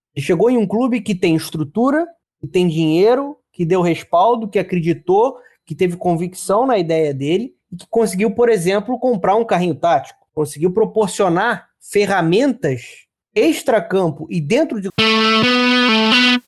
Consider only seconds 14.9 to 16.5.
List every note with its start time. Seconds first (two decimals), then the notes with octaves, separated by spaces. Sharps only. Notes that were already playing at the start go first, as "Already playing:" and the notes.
14.99 A3
15.43 B3
15.89 A3
16.12 B3